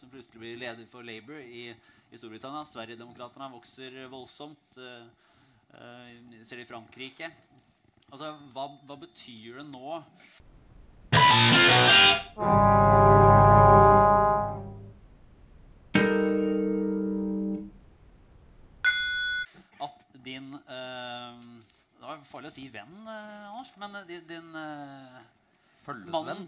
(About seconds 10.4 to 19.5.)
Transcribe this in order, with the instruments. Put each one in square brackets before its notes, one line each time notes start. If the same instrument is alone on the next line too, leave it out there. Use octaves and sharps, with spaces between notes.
[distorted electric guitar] D2 B5
A#2 A5
C4 F4
B2 F#3
G4 F5
[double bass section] G#1 C#3 G3 [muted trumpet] G#3
[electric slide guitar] G3 D#4 A4 A#4
[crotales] F#6 C7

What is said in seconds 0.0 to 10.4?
som plutselig blir leder for Labour i, i Storbritannia. Sverigedemokraterna vokser voldsomt. Uh, ser det i Frankrike. Altså, hva, hva betyr det nå